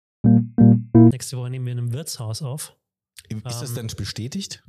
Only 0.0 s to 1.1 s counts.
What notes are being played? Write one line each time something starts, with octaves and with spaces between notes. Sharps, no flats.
A#2 G3 A#3
A#2 G3 A#3
A#2 A#3 E4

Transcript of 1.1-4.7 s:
Nächste Woche nehmen wir in einem Wirtshaus auf. ist das denn bestätigt?